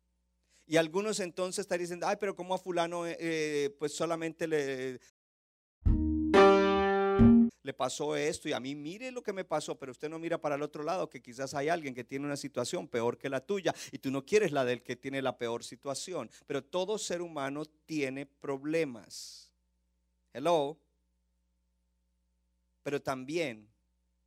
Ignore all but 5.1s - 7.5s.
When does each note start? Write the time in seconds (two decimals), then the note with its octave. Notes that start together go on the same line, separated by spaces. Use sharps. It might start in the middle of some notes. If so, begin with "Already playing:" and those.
5.86 D#2 D#4
6.34 G3 G4 D5
7.19 A#3